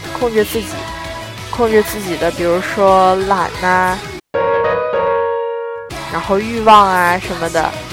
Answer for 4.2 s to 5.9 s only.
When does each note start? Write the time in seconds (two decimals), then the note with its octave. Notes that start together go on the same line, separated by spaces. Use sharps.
4.34 A#4 C#5
4.54 C#5
4.64 B4 D#5
4.93 A#4 C#5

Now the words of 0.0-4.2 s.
控制自己，控制自己的，比如说懒呐，